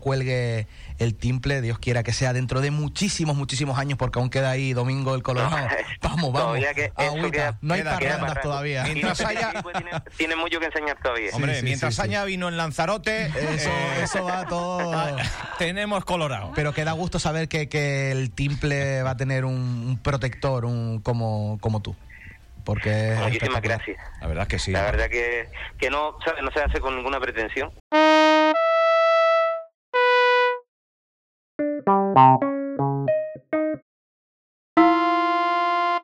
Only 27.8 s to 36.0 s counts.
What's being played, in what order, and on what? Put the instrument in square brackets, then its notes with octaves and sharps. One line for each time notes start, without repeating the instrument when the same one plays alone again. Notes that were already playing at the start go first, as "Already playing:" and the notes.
[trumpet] D#4
E5
B4
[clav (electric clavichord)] D4
G3
C3
C#4
C#3
D#5
D#4
[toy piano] E4 F5 E6 [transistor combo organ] F4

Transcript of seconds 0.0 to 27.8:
cuelgue el timple. Dios quiera que sea dentro de muchísimos, muchísimos años, porque aún queda ahí Domingo el Colorado. vamos, vamos. Que no hay parrandas todavía. Mientras haya... tiene, mucho que enseñar todavía. Hombre, mientras haya vino en Lanzarote, eso, eh, eso va todo. tenemos Colorado. Pero queda gusto saber que, que el timple va a tener un, protector un, como, como tú. Porque Muchísimas gracias. La verdad que sí. La verdad que, que no, no se hace con ninguna pretensión,